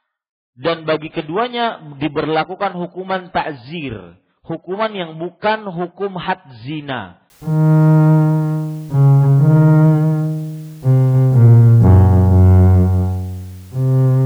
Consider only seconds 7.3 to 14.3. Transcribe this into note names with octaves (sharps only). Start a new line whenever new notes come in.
D#3
C#3
D#3
C3
A#2
F#2
F#2
C3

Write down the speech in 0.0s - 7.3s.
Dan bagi keduanya diberlakukan hukuman takzir, hukuman yang bukan hukum had zina.